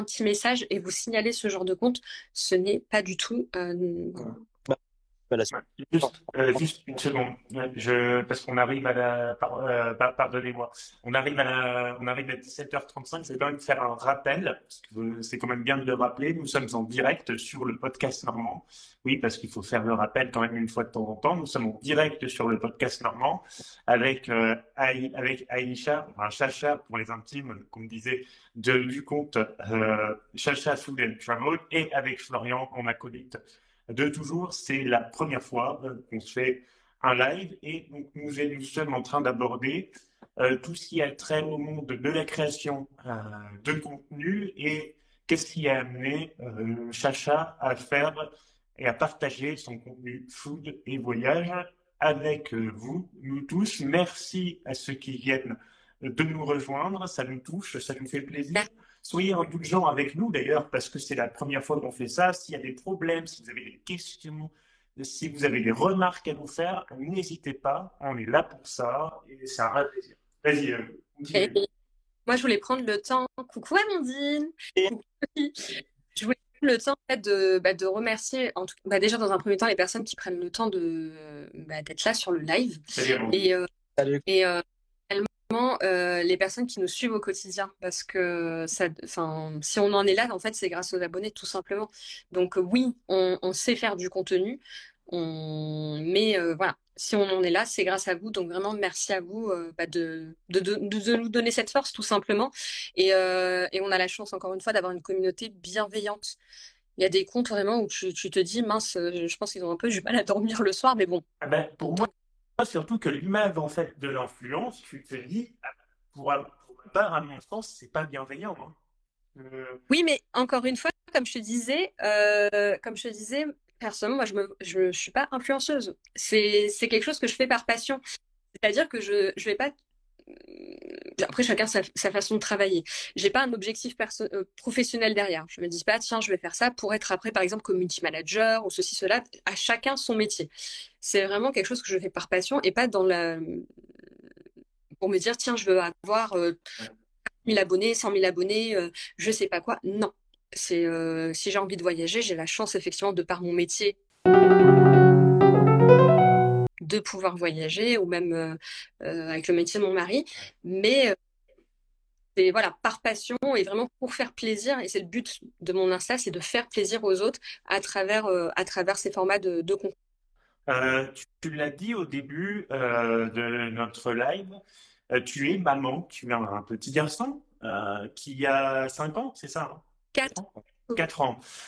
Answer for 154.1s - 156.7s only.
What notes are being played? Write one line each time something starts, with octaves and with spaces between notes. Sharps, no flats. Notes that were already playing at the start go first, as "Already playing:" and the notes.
F#3 F#4
G4
F#3 F#4
G4
F#4
C#3 G4
F#4
C#3 G4
F#4
F#3
F#3
C#3 G4
G#4
C#3
A4
F#3 A#4
B4
F#3 C5
E5
B2 F#5
B2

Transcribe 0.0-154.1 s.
petit message et vous signalez ce genre de compte. Ce n'est pas du tout euh, Juste, euh, juste, une seconde, je, parce qu'on arrive à la, euh, pardonnez-moi, on arrive à on arrive à 17h35. Je vais quand même faire un rappel, parce que c'est quand même bien de le rappeler. Nous sommes en direct sur le podcast normand. Oui, parce qu'il faut faire le rappel quand même une fois de temps en temps. Nous sommes en direct sur le podcast normand avec euh, avec Aïcha, enfin Chacha pour les intimes, comme disait, de, du euh, Chacha Food and Travel, et avec Florian, mon acolyte de toujours, c'est la première fois euh, qu'on se fait un live et donc nous, sommes en train d'aborder euh, tout ce qui a trait au monde de la création euh, de contenu et qu'est-ce qui a amené Chacha à faire et à partager son contenu food et voyage avec vous, nous tous. Merci à ceux qui viennent de nous rejoindre, ça nous touche, ça nous fait plaisir. Soyez indulgents avec nous d'ailleurs, parce que c'est la première fois qu'on fait ça. S'il y a des problèmes, si vous avez des questions, si vous avez des remarques à nous faire, n'hésitez pas, on est là pour ça et c'est un vrai plaisir. Vas-y. Euh, moi, je voulais prendre le temps. Coucou Amandine. je voulais prendre le temps de, bah, de remercier, en tout... bah, déjà dans un premier temps, les personnes qui prennent le temps de bah, d'être là sur le live. Salut, et, euh, et euh, euh, les personnes qui nous suivent au quotidien parce que ça, si on en est là, en fait, c'est grâce aux abonnés tout simplement. Donc euh, oui, on, sait faire du contenu, on... mais euh, voilà, si on en est là, c'est grâce à vous. Donc vraiment, merci à vous bah, de, de, de, nous donner cette force tout simplement. Et, et on a la chance encore une fois d'avoir une communauté bienveillante. Il y a des comptes vraiment où tu, tu te dis mince, je pense qu'ils ont un peu du mal à dormir le soir, mais bon. Ah ben, pour moi, surtout que l'image en fait de l'influence, tu te dis, pour, pour part, à mon sens, c'est pas bienveillant. Hein. Euh, oui, mais encore une fois, comme je te disais, euh, comme je te disais, personnellement, moi, je me, je, je suis pas influenceuse. C'est, c'est quelque chose que je fais par passion. C'est-à-dire que je, je vais pas après chacun sa, sa, façon de travailler. J'ai pas un objectif euh, professionnel derrière. Je me dis pas tiens je vais faire ça pour être après par exemple community manager ou ceci cela. À chacun son métier. C'est vraiment quelque chose que je fais par passion et pas dans la pour me dire tiens je veux avoir euh, 1000 abonnés, 100 000 abonnés, euh, je sais pas quoi. Non, c'est euh, si j'ai envie de voyager, j'ai la chance effectivement de par mon métier